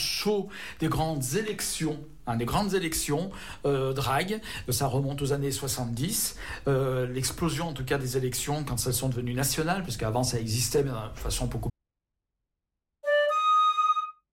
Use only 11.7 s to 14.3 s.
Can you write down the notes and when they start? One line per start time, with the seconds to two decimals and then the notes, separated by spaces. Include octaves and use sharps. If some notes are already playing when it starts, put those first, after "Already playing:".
13.04 D5
13.29 D#6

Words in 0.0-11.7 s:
shows, des grandes élections. Hein, des grandes élections euh, drag, ça remonte aux années 70. Euh, L'explosion, en tout cas, des élections quand elles sont devenues nationales, parce qu'avant ça existait de façon beaucoup